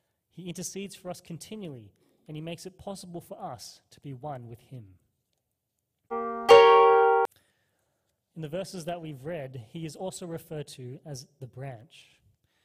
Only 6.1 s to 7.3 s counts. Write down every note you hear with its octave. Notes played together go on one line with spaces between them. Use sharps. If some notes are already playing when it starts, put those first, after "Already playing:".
Already playing: A#3 G4
G4 A#4 C#5